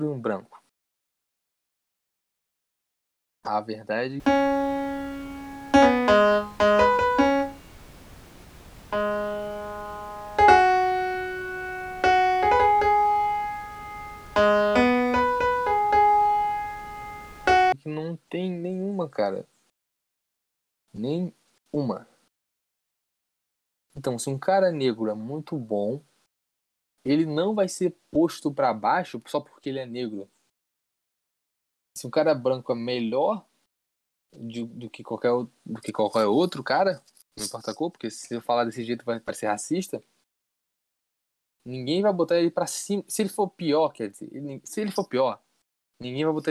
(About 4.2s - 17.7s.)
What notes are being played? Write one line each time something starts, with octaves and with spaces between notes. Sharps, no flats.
C#4
C#4
B3
G#3
G#3
B4
B4
C#4
G#3
G#4
F#4
F#4
G#4
B4
G#4
G#4
G#3
B3
B4
B4
G#4
G#4
F#4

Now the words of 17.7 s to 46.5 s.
é que não tem nenhuma, cara. Nem uma. Então, se um cara negro é muito bom, ele não vai ser posto para baixo só porque ele é negro. Se um cara branco é melhor de, do, que qualquer, do que qualquer outro cara, não importa a cor, porque se eu falar desse jeito vai parecer racista, ninguém vai botar ele para cima. Se ele for pior, quer dizer, se ele for pior, ninguém vai botar